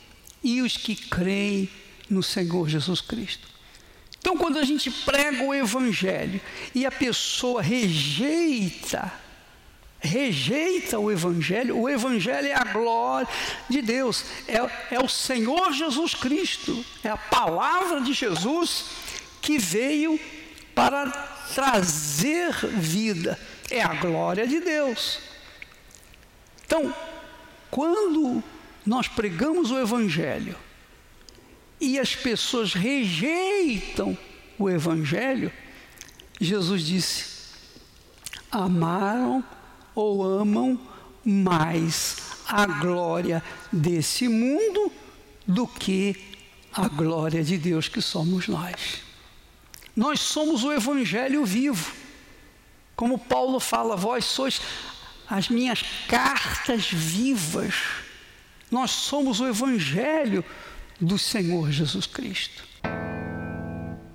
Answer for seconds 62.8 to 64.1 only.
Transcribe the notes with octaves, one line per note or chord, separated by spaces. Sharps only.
E2 G#2 A3